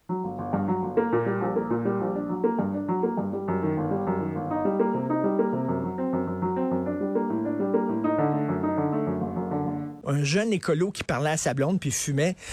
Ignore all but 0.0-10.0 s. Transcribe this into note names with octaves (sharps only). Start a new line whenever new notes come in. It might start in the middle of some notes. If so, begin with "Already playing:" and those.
F#3
G1
G1
G2
F#3
G1
A#3
A#2
G3
A#1
A#3
A#2
G3
A#1
D4
F#3
A#3
G2
D4
F#3
A#3
G2
G3
F#2
D#3
G1
G3
F#2
D#3
G1
D#4
G3
A#3
C3
D#4
G3
A#3
C3
F#2
F#3
C4
F#2
F#2
F#3
C4
F#2
D4
G3
A#3
A2
D4
G3
A#3
A2
D#4
D3
A3
F#2
D#4
D3
A3
F#2
F#1
F#2
D3
F#1